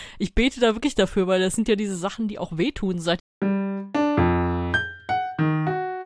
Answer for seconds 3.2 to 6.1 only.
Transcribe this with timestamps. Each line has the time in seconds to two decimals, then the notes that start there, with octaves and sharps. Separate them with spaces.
3.42 G3
3.95 D4
4.17 F2
4.74 G6
5.09 F#5
5.39 D#3
5.67 F#4